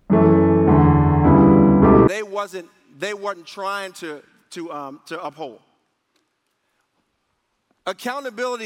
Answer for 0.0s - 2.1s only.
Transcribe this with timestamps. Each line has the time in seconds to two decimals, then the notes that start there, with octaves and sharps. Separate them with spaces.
0.10 F#2 E3 A3
0.67 E2 D3 A3
1.24 D2 C#3 G3 B3 E4
1.81 C#2 B2 A3 E4 G4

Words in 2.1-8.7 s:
they wasn't, they weren't trying to, to, um, to uphold. Accountability